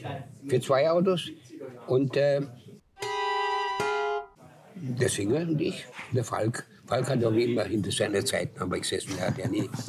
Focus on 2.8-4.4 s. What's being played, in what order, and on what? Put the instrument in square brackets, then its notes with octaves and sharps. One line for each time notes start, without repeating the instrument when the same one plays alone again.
[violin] G4 B5 [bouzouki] G#4
[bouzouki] F4 [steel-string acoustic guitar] G#4